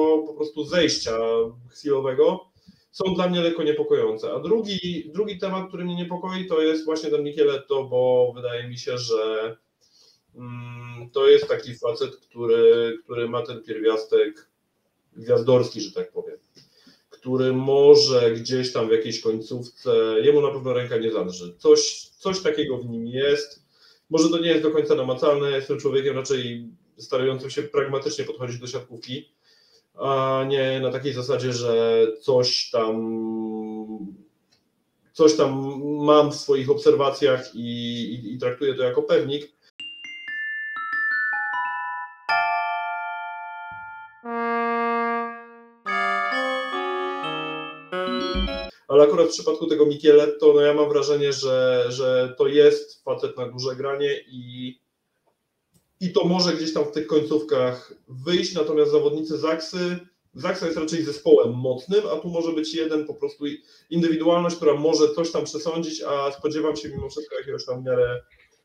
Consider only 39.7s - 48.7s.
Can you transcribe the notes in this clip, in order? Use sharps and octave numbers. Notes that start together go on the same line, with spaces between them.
F7
C7
A6
E6
A6
F#6
G#5
B5
E7
F5 G5 A5 D6 F6 A6 D7
A#3
G3 D5 F5 D#6 G#6 C#7
C4 C#6 A6 F#7
C#4 F#4 D6
D#3 E6 E7 G7
F#3
B3
C#4 F4
G#1 G3
C#4 E5